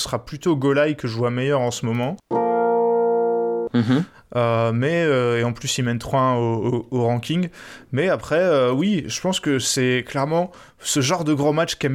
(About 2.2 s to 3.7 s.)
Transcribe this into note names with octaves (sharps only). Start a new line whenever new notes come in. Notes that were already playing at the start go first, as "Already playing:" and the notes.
F3 A#3 F4 A#4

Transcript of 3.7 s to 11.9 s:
Mhm. Euh, mais, euh, et en plus, il mène 3-1 au, au, ranking. Mais après, euh, oui, je pense que c'est clairement ce genre de gros match qu'aime